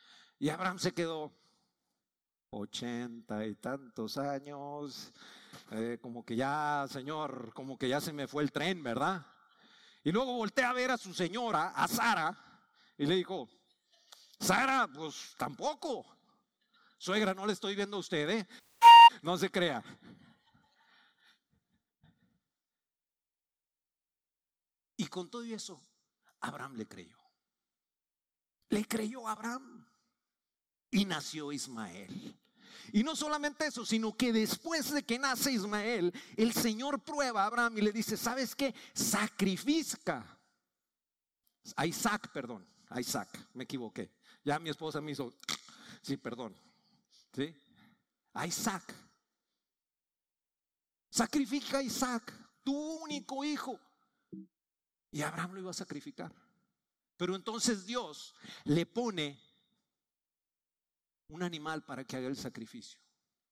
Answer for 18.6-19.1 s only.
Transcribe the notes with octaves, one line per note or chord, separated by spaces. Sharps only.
A#5